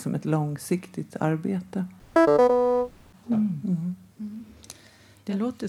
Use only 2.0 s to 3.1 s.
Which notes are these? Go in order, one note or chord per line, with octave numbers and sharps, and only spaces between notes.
E4
D3
B3
B3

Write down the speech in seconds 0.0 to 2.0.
som ett långsiktigt arbete.